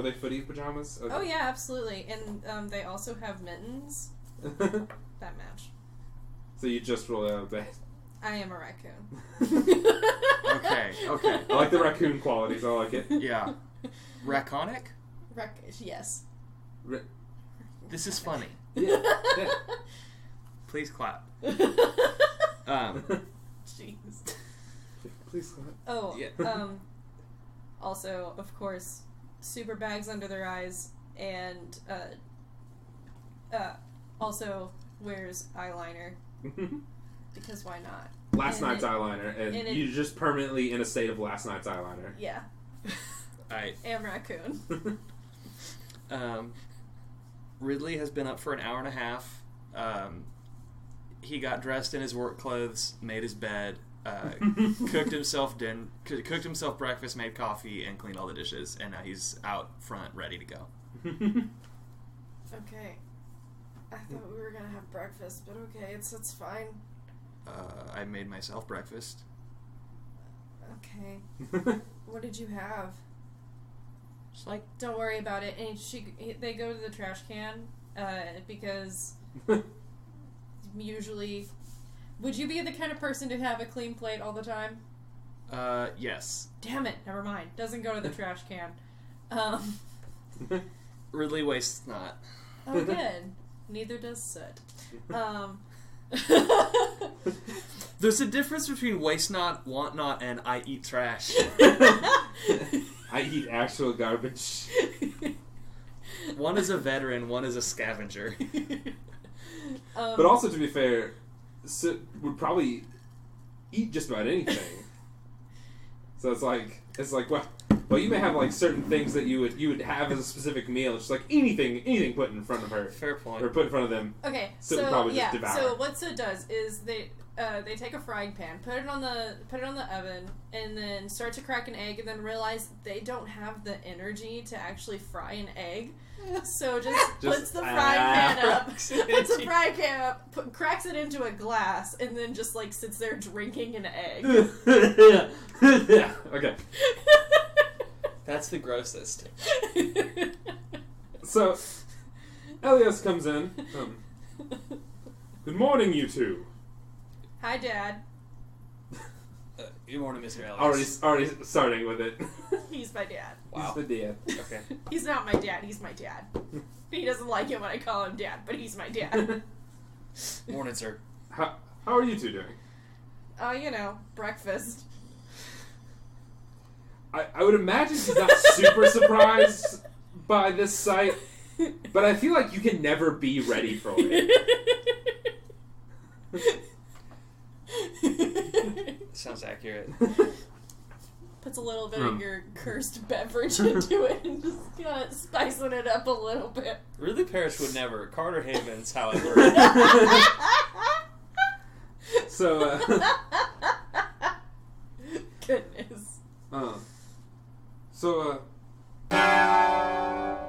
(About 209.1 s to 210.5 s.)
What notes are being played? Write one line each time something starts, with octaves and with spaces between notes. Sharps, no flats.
G2 F#3